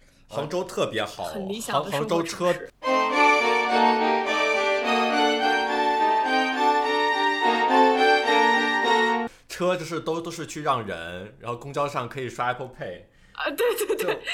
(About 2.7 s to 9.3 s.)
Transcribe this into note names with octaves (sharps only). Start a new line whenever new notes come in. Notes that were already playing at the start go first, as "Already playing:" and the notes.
A3 C4 D#4 C5 C6
D4 F#4 A4 D5 D6
A#3 F#4 A4
A#3 D#4 F#4 A4 F#5
A#3 D#4 G4
A3 D#4 A4 D5 D6
D4 G4
A#3 F#4 A4 D#5 D#6
D4 A4 F#5 F#6
A#3 D4 F#4 A4 G5 G6
D4 F#4 A4 A5 A6
A3 D#4 G4
C4 D#4 A4 G5 G6
D4 F#4 A4 A5 A6
D4 A4 A#5 A#6
D4 G4
A#3 D#4 F#4 A4
C4 F#4 A4 A5 A6
D4 A4 G5 G6
A#3 D4 A4 A#5 A#6
D4 G4
A#3 F#4 A4 A#5 A#6